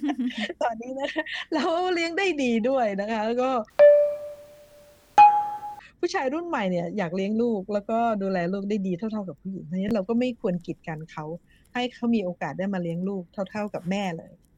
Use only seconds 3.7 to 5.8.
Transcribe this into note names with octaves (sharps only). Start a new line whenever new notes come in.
D5
G#5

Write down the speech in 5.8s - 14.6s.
ผู้ชายรุ่นใหม่เนี่ยอยากเลี้ยงลูก แล้วก็ดูแลลูกได้ดีเท่า ๆกับผู้หญิงเพราะฉะนั้นเราก็ไม่ควรกีดกันเขาให้เขามีโอกาสได้มาเลี้ยงลูกเท่า ๆกับแม่เลย